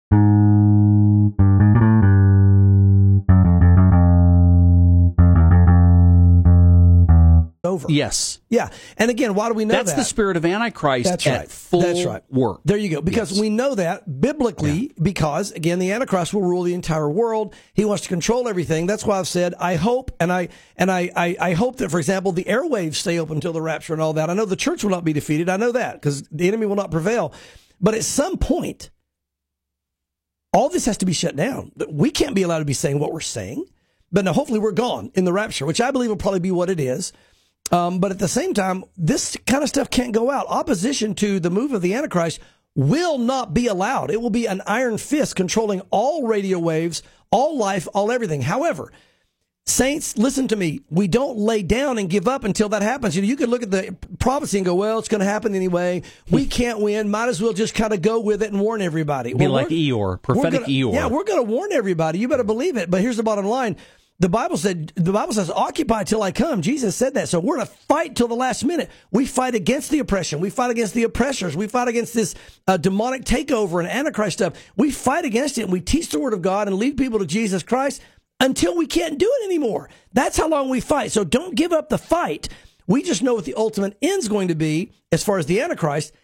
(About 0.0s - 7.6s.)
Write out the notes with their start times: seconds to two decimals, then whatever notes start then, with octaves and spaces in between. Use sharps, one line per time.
0.12 G#2
1.39 G2
1.60 G#2
1.75 A#2
1.81 A2
2.02 G2
3.29 F#2
3.45 F2
3.61 F2
3.77 F#2
3.92 F2
5.19 F2
5.35 E2
5.51 F2
5.67 F2
6.45 F2
7.09 E2